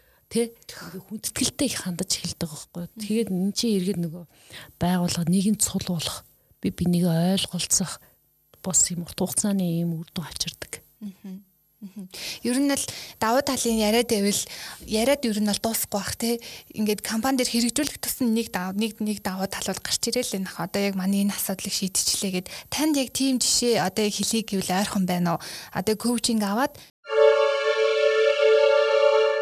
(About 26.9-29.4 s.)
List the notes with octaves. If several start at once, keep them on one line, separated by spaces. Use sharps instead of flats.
A4 C#5 D5 F6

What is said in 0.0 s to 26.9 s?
тий хүндэтгэлтэй их хандаж эхэлдэг байхгүй тэгээд эн чинь эргээд нөгөө байгууллага нийгэм цул болох би бинийг ойлголцох бос юм урт хугацааны юм үр дүн авчирдаг. Ер нь л давуу талын яриад байвал яриад ер нь бол дуусахгүй бах те. Ингээд компани дээр хэрэгжүүлэх тусам нэг давуу нэг нэг давуу тал бол гарч ирэл энэ одоо яг манай энэ асуудлыг шийдчихлээ гэд танд яг тийм жишээ одоо хэлхийг гэвэл ойрхон байна уу? Одоо коучинг аваад